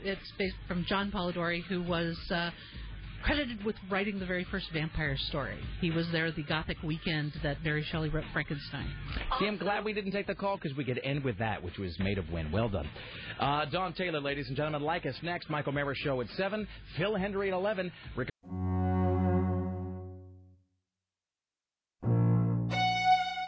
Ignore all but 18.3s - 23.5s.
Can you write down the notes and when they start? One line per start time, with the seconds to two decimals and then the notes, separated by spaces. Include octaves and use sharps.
18.47 F#2 F#3
22.04 A#1
22.71 F#5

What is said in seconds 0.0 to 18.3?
it's based from John Polidori, who was uh, credited with writing the very first vampire story. He was there the Gothic weekend that Mary Shelley wrote Frankenstein. See, I'm glad we didn't take the call because we could end with that, which was made of wind. Well done. Uh, Dawn Taylor, ladies and gentlemen, like us next. Michael Mara Show at 7. Phil Hendrie at 11. Rick